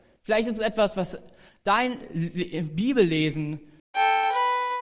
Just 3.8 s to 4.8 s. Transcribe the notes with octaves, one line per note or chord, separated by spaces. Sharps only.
A4 G5
B4